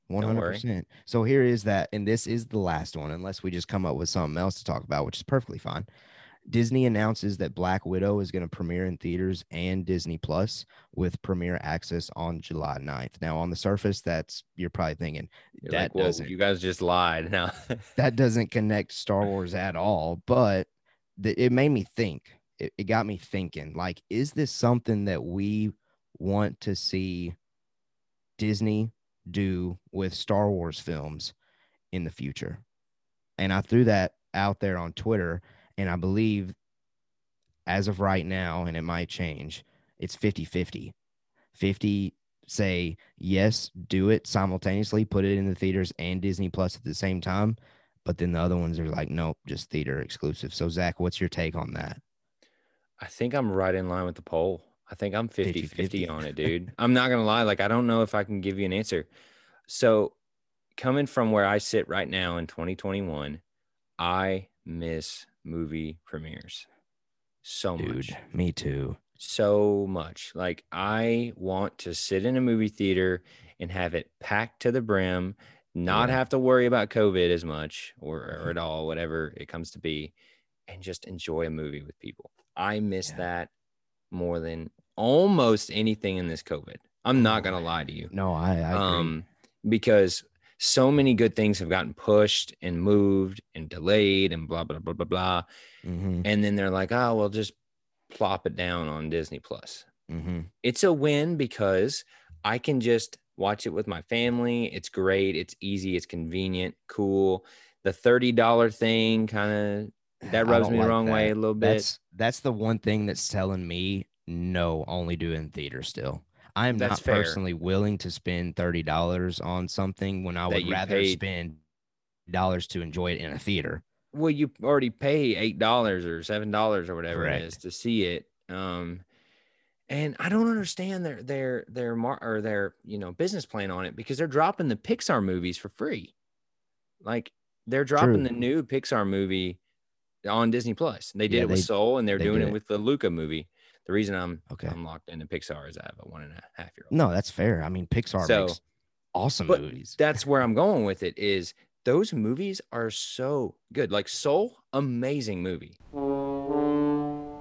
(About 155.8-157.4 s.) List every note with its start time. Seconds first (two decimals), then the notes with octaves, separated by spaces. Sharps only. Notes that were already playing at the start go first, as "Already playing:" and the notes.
155.94 C#3
156.48 D3